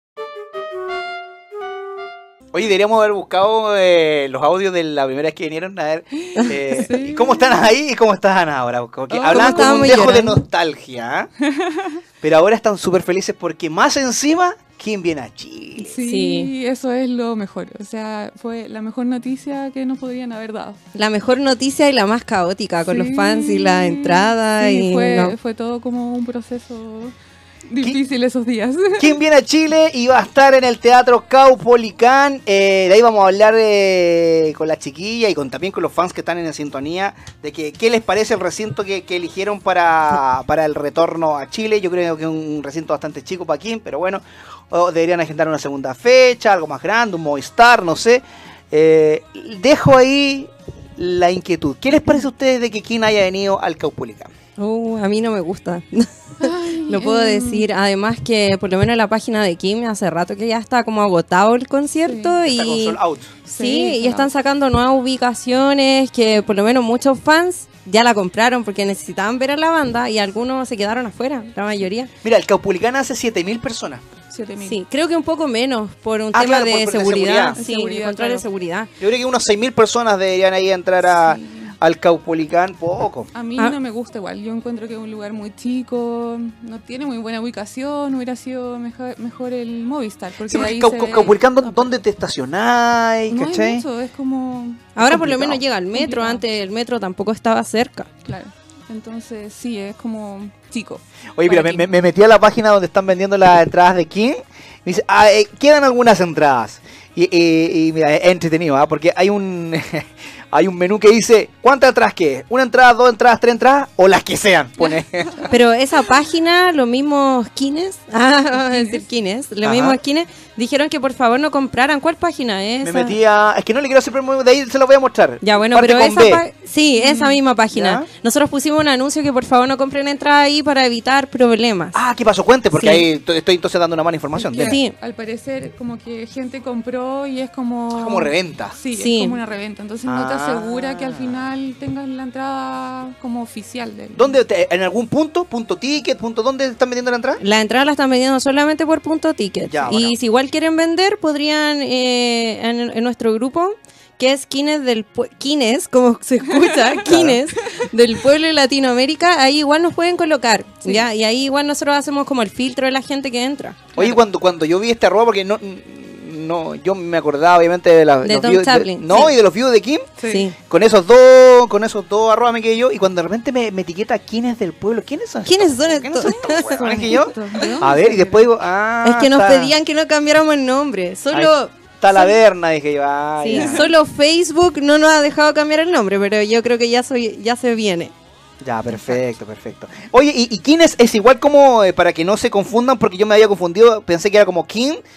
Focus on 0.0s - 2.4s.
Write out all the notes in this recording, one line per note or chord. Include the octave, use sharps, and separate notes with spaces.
A4 D5
G#4
G4 D#5
F#4
F5
G#4
G4 F#5
F5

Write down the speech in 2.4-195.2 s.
Oye, deberíamos haber buscado eh, los audios de la primera vez que vinieron a ver eh, cómo están ahí y cómo están ahora. Como que oh, hablaban con un dejo de nostalgia. Pero ahora están súper felices porque más encima ¿Quién viene a Chile? Sí, Sí. eso es lo mejor. O sea, fue la mejor noticia que nos podrían haber dado. La mejor noticia y la más caótica, con los fans y la entrada. sí, y fue, no. fue todo como un proceso difícil esos días. ¿Quién viene a Chile y va a estar en el Teatro Caupolicán? Eh, de ahí vamos a hablar eh, con la chiquilla y con también con los fans que están en sintonía de que qué les parece el recinto que, que eligieron para, para el retorno a Chile. Yo creo que es un recinto bastante chico para Kim, pero bueno, deberían agendar una segunda fecha, algo más grande, un Movistar, no sé. Eh, dejo ahí la inquietud. ¿Qué les parece a ustedes de que Kim haya venido al Caupolicán? Uh, a mí no me gusta. Ay, Lo puedo em, decir. Además que por lo menos en la página de Kim hace rato que ya está como agotado el concierto Está con y Sold Out. sí, Sí, y están out. sacando nuevas ubicaciones que por lo menos muchos fans ya la compraron porque necesitaban ver a la banda y algunos se quedaron afuera, la mayoría. Mira, el Caupolicán hace 7000 personas. 7000. Sí, creo que un poco menos por un Ah, tema claro, de, por- por la seguridad, seguridad. sí, Seguridad, de control de seguridad. Yo creo que unos 6.000 personas deberían ahí entrar a, al Caupolicán. Poco. A mí Ah. no me gusta igual. Yo encuentro que es un lugar muy chico, no tiene muy buena ubicación. Hubiera sido mejor, mejor el Movistar. Porque Sí, ahí Cau- ve- Caupolicán, ¿dó- no, ¿dónde te estacionáis? No hay mucho, es como. Ahora por lo menos llega el metro, Complicado. antes el metro tampoco estaba cerca. Claro. Entonces, sí, es como chico. Oye, mira, me, me- me metí a la página donde están vendiendo las entradas de King. Y dice, ah, eh, quedan algunas entradas. Y, y- y mira, es entretenido, ¿ah? porque hay un hay un menú que dice, ¿cuántas entradas qué? ¿Una entrada, dos entradas, tres entradas? O las que sean, pone. Pero esa página, los mismos kines, ah, vamos a decir kines, los mismos kines, dijeron que por favor no compraran. ¿Cuál página es? me esa? metí a... Es que no le quiero hacer promo, de ahí se lo voy a mostrar. Ya, bueno, Parte pero esa sí, esa misma página. ¿Ya? Nosotros pusimos un anuncio que por favor no compren entrada ahí para evitar problemas. Ah, ¿qué pasó? Cuente, porque Sí. ahí to- estoy entonces dando una mala información. Sí. Al parecer, como que gente compró y es como. Como reventa. Sí, Sí. es como una reventa. Entonces no te Ah. Asegura que al final tengas la entrada como oficial del. ¿Dónde? te- ¿En algún punto? ¿Punto ticket? ¿Punto dónde están vendiendo la entrada? La entrada la están vendiendo solamente por punto ticket. Ya, y bueno. si igual quieren vender, podrían eh, en, en nuestro grupo, que es Kines del Kines, como se escucha, Kines del pueblo de Latinoamérica, ahí igual nos pueden colocar. Sí. ¿ya? Y ahí igual nosotros hacemos como el filtro de la gente que entra. Oye, cuando, cuando yo vi este arroba, porque no, no, yo me acordaba obviamente de, la, De los Tom views Chaplin, no, sí. y de los views de Kim. Sí. Con esos dos, con esos dos arroba me quedé yo, y cuando de repente me, me etiqueta quién es del pueblo, ¿quiénes son? ¿Quiénes estos? son ¿Quiénes estos? son estos huevones que yo? ¿De A ver, y después digo, ah. es que nos está- pedían que no cambiáramos el nombre. Solo, Está la Verna, dije yo, ah, sí, ya. solo Facebook no nos ha dejado cambiar el nombre, pero yo creo que ya, soy, ya se viene. Ya, perfecto, perfecto. Oye, ¿y, y es? Igual como, eh, para que no se confundan, porque yo me había confundido, pensé que era como King.